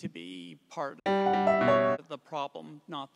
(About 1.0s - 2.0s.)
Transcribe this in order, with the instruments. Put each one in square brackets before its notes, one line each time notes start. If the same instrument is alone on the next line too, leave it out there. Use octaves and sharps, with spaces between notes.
[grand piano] G3 [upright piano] G5
[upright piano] F#5
[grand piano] G3
[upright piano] E5
[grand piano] B2
[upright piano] C#5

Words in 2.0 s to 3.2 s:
of the problem, not